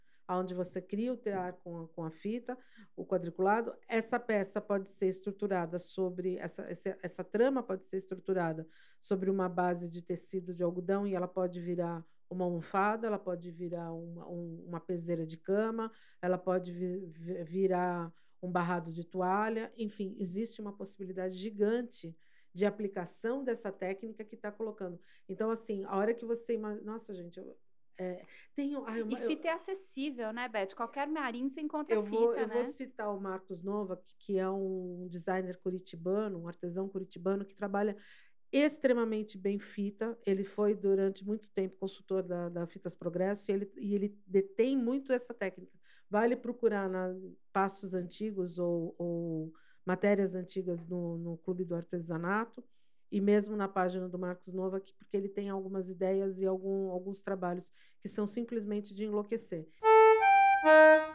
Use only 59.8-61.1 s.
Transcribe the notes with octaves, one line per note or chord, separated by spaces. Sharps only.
A4
G5
D#4